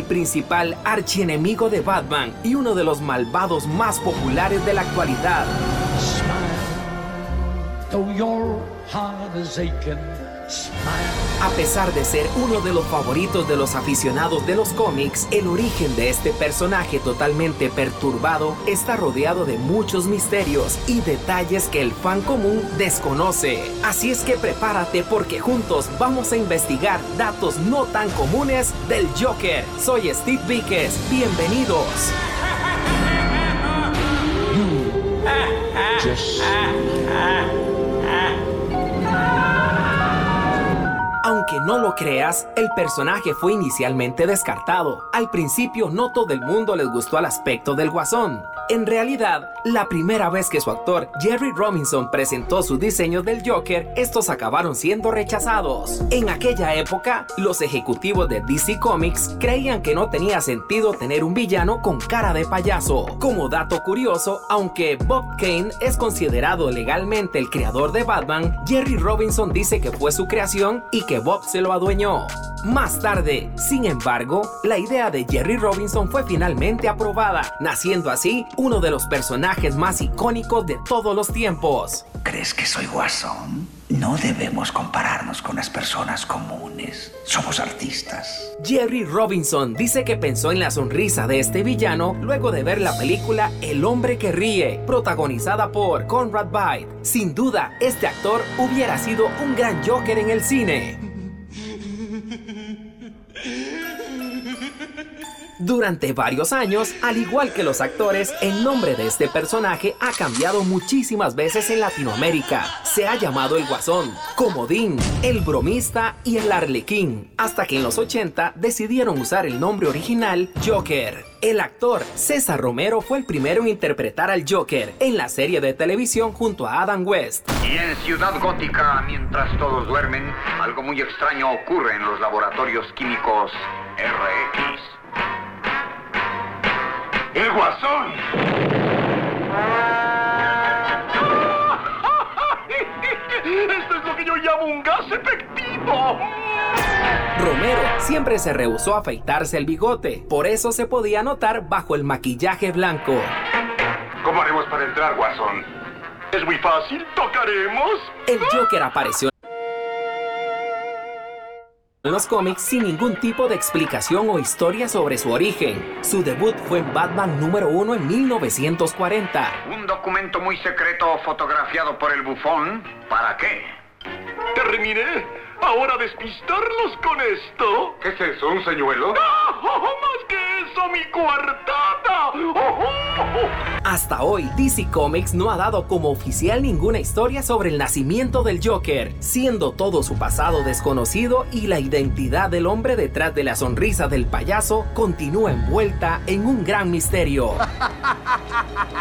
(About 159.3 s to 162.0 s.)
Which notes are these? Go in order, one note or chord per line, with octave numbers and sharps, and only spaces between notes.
A#4 F5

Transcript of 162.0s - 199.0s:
en los cómics sin ningún tipo de explicación o historia sobre su origen. Su debut fue en Batman número 1 en 1940. Un documento muy secreto fotografiado por el bufón. ¿Para qué? Terminé. Ahora despistarlos con esto. ¿Qué es eso? ¿Un señuelo? ¡Oh, ¡Más que eso, mi cuartata! Hasta hoy, DC Comics no ha dado como oficial ninguna historia sobre el nacimiento del Joker, siendo todo su pasado desconocido y la identidad del hombre detrás de la sonrisa del payaso continúa envuelta en un gran misterio.